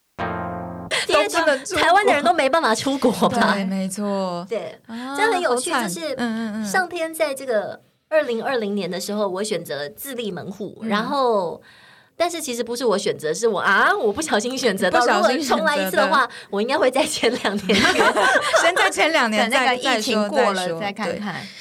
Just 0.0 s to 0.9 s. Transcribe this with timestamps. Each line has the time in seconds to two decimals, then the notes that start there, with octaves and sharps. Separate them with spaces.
0.19 F2 A2 F3 A#3 C4 D#4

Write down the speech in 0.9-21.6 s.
因为台湾的人都没办法出国吧？对，没错，对，真的很有趣，就是嗯嗯嗯。上天在这个二零二零年的时候，我选择自立门户，然后，但是其实不是我选择，是我啊，我不小心选择到。如果重来一次的话，我应该会再前两年，前两年，再疫情过了再看看。